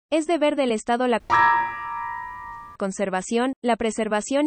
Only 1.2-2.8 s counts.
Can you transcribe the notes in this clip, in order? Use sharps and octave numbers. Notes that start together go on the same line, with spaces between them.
A#5 B5 D6 E6 G#6 A#6